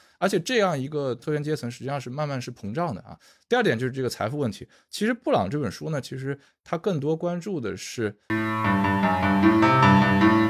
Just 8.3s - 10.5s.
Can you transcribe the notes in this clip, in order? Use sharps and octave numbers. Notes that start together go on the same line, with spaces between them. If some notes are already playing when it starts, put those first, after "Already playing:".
Already playing: A2
G2
G2
F#2
G2
A2
C3
G2
G2
A2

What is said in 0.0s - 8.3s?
而且这样一个特权阶层实际上是慢慢是膨胀的啊。第二点就是这个财富问题。其实布朗这本书呢，其实他更多关注的是。